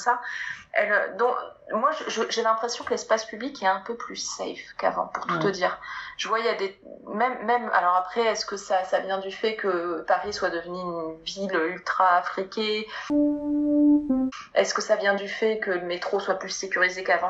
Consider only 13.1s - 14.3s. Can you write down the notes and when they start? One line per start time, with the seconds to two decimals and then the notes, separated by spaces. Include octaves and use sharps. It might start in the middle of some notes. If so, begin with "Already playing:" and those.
Already playing: D4
14.09 C4